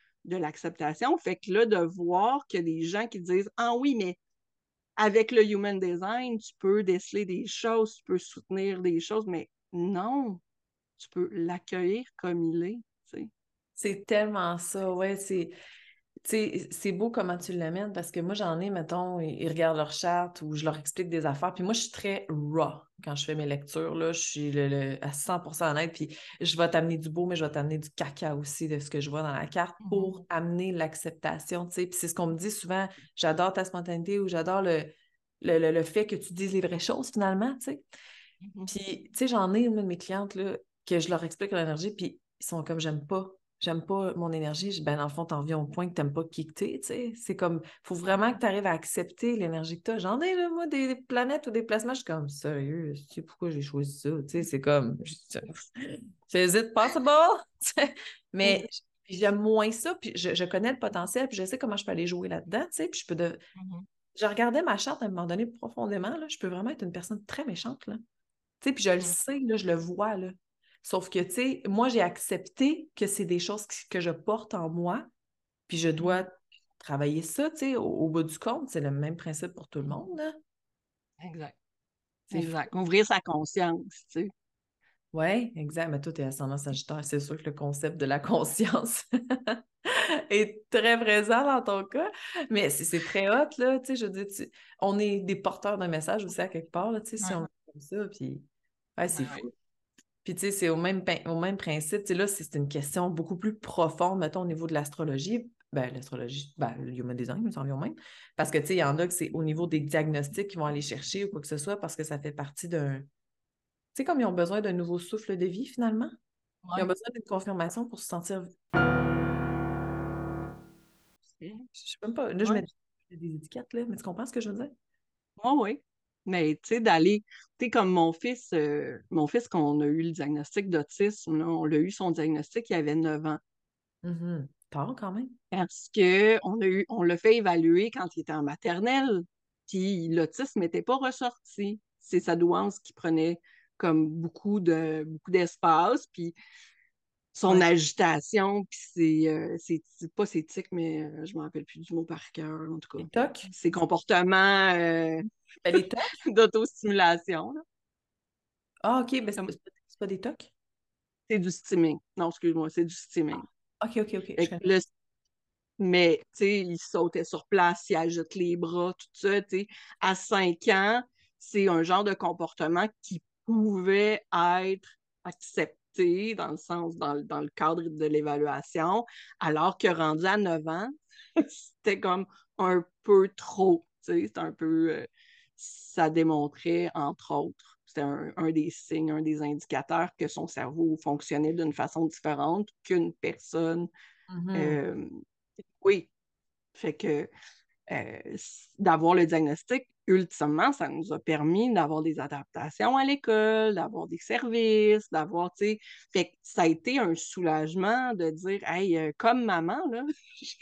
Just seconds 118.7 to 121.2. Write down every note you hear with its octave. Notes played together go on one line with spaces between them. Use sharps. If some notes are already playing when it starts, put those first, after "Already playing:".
D1 A1 B3 F6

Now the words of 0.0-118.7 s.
de l'acceptation. Fait que là, de voir que des gens qui disent Ah oui, mais avec le human design, tu peux déceler des choses, tu peux soutenir des choses, mais non, tu peux l'accueillir comme il est. C'est tellement ça, ouais. C'est c'est beau comment tu l'amènes parce que moi, j'en ai, mettons, ils, regardent leur charte ou je leur explique des affaires. Puis moi, je suis très raw quand je fais mes lectures. Là, je suis le, à 100% honnête. Puis je vais t'amener du beau, mais je vais t'amener du caca aussi de ce que je vois dans la carte pour mm-hmm. amener l'acceptation. Puis c'est ce qu'on me dit souvent j'adore ta spontanéité ou j'adore le, le, fait que tu dises les vraies choses finalement. Mm-hmm. Puis, tu sais, j'en ai une de mes clientes là, que je leur explique l'énergie, puis ils sont comme j'aime pas j'aime pas mon énergie, ben dans le fond, t'en viens au point que t'aimes pas qui que t'es, tu sais. C'est comme, faut vraiment que tu arrives à accepter l'énergie que t'as. J'en ai, là, moi, des, planètes ou des placements, je suis comme, sérieux, tu sais pourquoi j'ai choisi ça, tu sais, c'est comme, c'est it possible? Mais j'aime moins ça, puis je, connais le potentiel, puis je sais comment je peux aller jouer là-dedans, tu sais, puis je peux de... Mm-hmm. Je regardais ma charte à un moment donné profondément, là, je peux vraiment être une personne très méchante, là. Tu sais, puis je le sais, là, je le vois, là. Sauf que, tu sais, moi, j'ai accepté que c'est des choses que je porte en moi, puis je dois travailler ça, tu sais, au, bout du compte. C'est le même principe pour tout le monde, là. Exact. Exact. Ouvrir sa conscience, tu sais. Oui, exact. Mais toi, tu es ascendant sagittaire. C'est sûr que le concept de la conscience est très présent dans ton cas. Mais c'est très hot, là. Tu sais, je veux dire, on est des porteurs d'un message aussi à quelque part, là, tu sais, si on fait comme ça. Puis, ouais, c'est fou. Puis, tu sais, c'est au même, au même principe. Tu sais, là, c'est une question beaucoup plus profonde, mettons, au niveau de l'astrologie. Ben, l'astrologie, ben, le human design, nous en vient même. Parce que, tu sais, il y en a que c'est au niveau des diagnostics qu'ils vont aller chercher ou quoi que ce soit parce que ça fait partie d'un. Tu sais, comme ils ont besoin d'un nouveau souffle de vie, finalement. Ils ont besoin d'une confirmation pour se sentir.